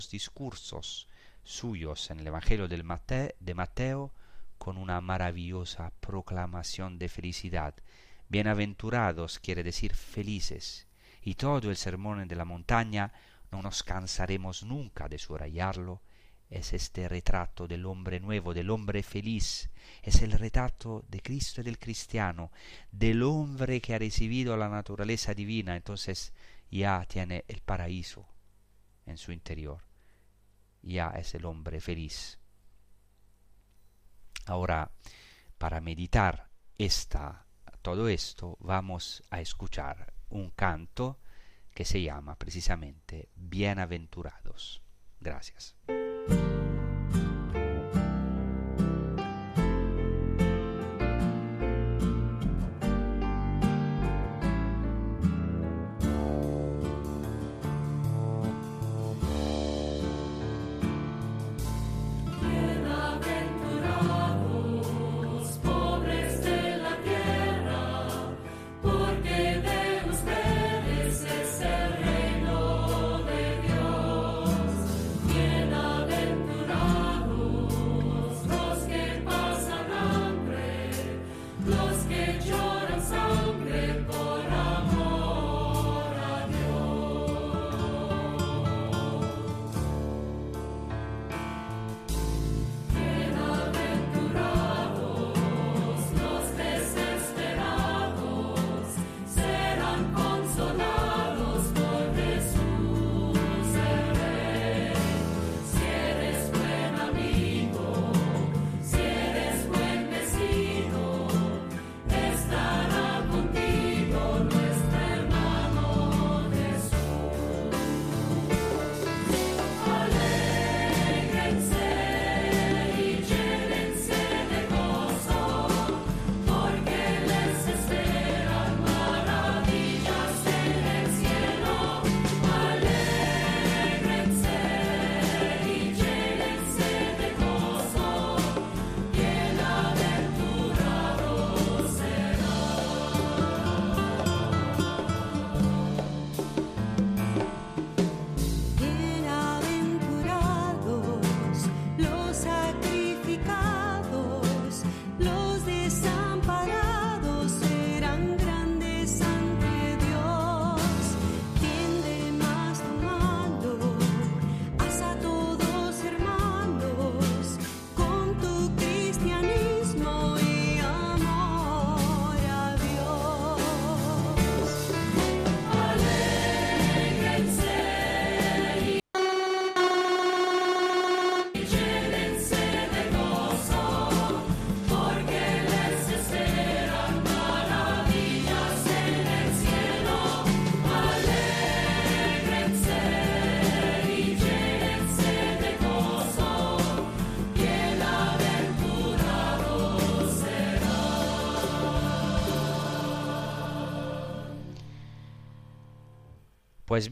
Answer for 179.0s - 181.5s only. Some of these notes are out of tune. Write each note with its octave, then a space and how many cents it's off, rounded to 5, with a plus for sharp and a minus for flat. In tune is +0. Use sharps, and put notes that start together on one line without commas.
F#4 +30
F#4 -30